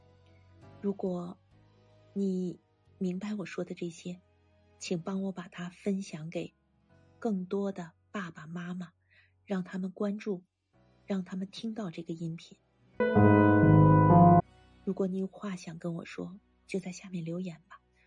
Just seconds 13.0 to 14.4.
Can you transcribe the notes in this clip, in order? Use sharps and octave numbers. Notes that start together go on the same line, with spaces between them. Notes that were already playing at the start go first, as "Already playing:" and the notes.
Already playing: A3 B4
G#2
G#1
F3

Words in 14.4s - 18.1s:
如果你有话想跟我说，就在下面留言吧，